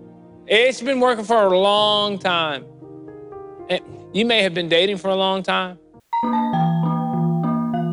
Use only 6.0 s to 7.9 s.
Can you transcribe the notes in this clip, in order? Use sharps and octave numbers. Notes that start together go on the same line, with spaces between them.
A#5
A#3 D4
A5
E3 G5
A#3 D4
E3
A#3 D4
E3 F5